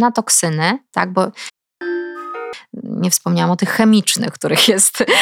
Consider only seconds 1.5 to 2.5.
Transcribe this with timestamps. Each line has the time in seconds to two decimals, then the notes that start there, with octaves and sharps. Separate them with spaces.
1.81 D4 F4 G6 A6
2.16 D#6
2.34 G#4 A#4 F#5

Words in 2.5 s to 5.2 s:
nie wspomniałam o tych chemicznych, których jest